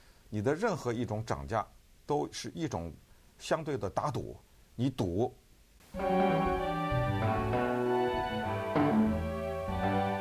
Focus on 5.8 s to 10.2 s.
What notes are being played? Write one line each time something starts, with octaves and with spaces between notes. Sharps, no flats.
F#3
G3 C#4 F#4 C#5 G5
F#3
G3
E3
E3
D4 G4 D5
B2
G2
A2 A3 C#4 F#4
A2
B2
E4 B4 F#5 A5
C#3
A2
G2 A3 E4 G4
D3
A2
E2 G4 C#5 E5
F#2 G4 B4 D5 F#5 A5
G2